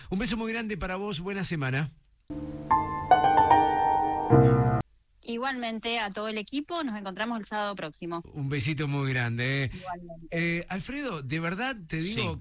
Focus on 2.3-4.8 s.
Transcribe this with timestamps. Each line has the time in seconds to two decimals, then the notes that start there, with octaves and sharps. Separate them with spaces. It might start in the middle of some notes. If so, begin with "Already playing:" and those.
Already playing: D2 D#3
2.71 A5 C6
3.11 F#5
3.24 G5
3.37 A5
3.50 G5 A#5
4.30 C2 A#2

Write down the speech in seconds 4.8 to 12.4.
Igualmente a todo el equipo, nos encontramos el sábado próximo. Un besito muy grande. eh. Eh, Alfredo, de verdad te digo Sí.